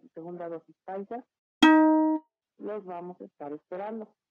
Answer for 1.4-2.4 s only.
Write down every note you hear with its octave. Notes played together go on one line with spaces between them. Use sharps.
D#4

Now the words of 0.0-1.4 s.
su segunda dosis Pfizer,